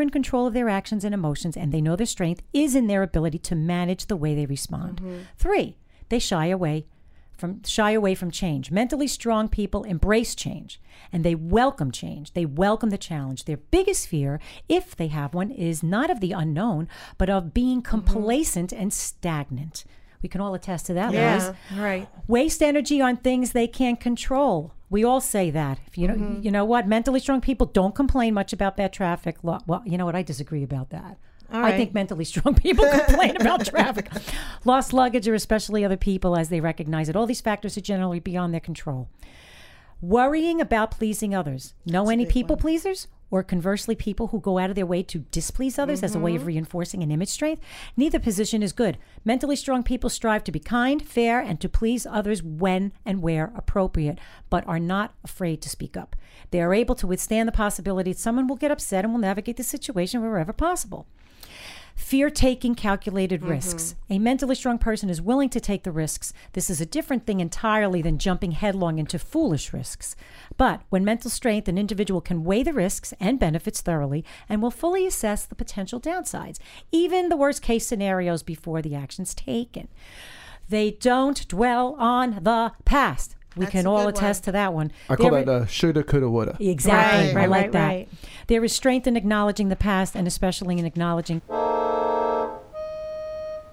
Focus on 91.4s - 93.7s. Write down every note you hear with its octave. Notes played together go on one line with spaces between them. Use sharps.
A#3 D#4 G#4 A4 C5 E5
D#5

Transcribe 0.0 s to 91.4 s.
in control of their actions and emotions, and they know their strength is in their ability to manage the way they respond. Mm-hmm. Three, they shy away from shy away from change. Mentally strong people embrace change and they welcome change. They welcome the challenge. Their biggest fear, if they have one, is not of the unknown, but of being mm-hmm. complacent and stagnant. We can all attest to that, Liz right. waste energy on things they can't control. We all say that. If you know, mm-hmm. you know what? Mentally strong people don't complain much about bad traffic. Well, you know what? I disagree about that. I think mentally strong people complain about traffic, lost luggage, or especially other people as they recognize it. All these factors are generally beyond their control. Worrying about pleasing others. Know any people pleasers? Or conversely, people who go out of their way to displease others as a way of reinforcing an image strength? Neither position is good. Mentally strong people strive to be kind, fair, and to please others when and where appropriate, but are not afraid to speak up. They are able to withstand the possibility that someone will get upset and will navigate the situation wherever possible. Fear taking calculated mm-hmm. risks. A mentally strong person is willing to take the risks. This is a different thing entirely than jumping headlong into foolish risks. But when mental strength, an individual can weigh the risks and benefits thoroughly and will fully assess the potential downsides, even the worst case scenarios before the action's taken. They don't dwell on the past. We That's can all good attest to that one. I call There- that uh, shoulda, coulda, woulda. Exactly. Right, I like right, that. right. There is strength in acknowledging the past and especially in acknowledging